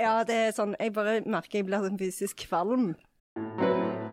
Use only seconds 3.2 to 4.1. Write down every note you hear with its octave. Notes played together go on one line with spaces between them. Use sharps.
A2
F#3 C4 E4 B4
A2